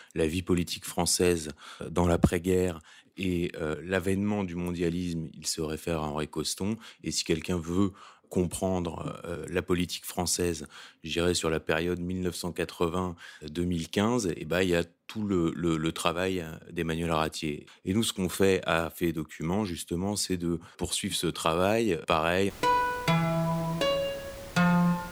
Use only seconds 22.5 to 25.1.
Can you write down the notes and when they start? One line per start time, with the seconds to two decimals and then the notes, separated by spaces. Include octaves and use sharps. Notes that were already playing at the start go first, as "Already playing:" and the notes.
22.63 B4
23.08 E3
23.81 C#5
24.56 F3